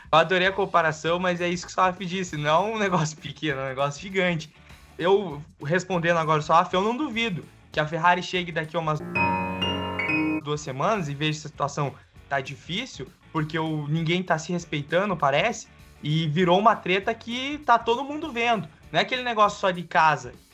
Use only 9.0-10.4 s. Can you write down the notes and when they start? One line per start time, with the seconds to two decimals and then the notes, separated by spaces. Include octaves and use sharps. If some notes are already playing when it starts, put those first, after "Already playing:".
Already playing: A#1
9.15 F#2 D#7
9.62 F#1 F7
9.99 C#7
10.08 D#3 D#7